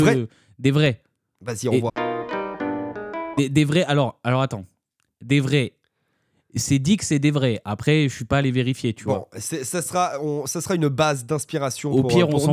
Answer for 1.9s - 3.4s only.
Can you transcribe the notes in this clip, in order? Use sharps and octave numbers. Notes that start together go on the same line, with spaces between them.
B2 D#4 F4 A#4
G3 D#4 B4
G2 A#2 B3 D4
G#3
E4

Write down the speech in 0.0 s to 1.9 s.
vrais Des vrais. Vas-y, on Et voit.